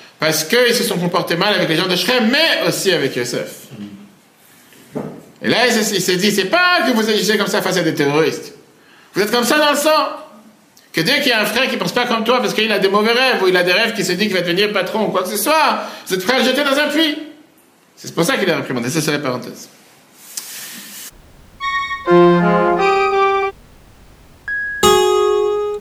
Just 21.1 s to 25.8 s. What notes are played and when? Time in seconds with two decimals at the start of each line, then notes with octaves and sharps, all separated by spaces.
21.60 C#6 A#6
22.07 F3 F4 C5
22.43 G#3
22.78 G4 D#6 D7
23.12 G4 D6
24.48 G#6
24.83 F#4 G#4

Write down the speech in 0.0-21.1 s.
Parce qu'ils se sont comportés mal avec les gens de Shrem, mais aussi avec Yosef. Et là, il s'est dit, c'est pas que vous agissez comme ça face à des terroristes. Vous êtes comme ça dans le sang. Que dès qu'il y a un frère qui pense pas comme toi parce qu'il a des mauvais rêves ou il a des rêves qui se dit qu'il va devenir patron ou quoi que ce soit, vous êtes prêt à le jeter dans un puits. C'est pour ça qu'il a réprimandé. Ça, c'est la parenthèse.